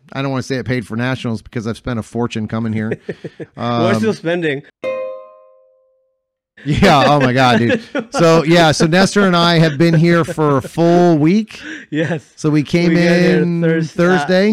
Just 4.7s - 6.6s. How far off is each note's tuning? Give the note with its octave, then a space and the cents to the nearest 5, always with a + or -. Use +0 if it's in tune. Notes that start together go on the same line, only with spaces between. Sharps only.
C5 +0 D#5 +0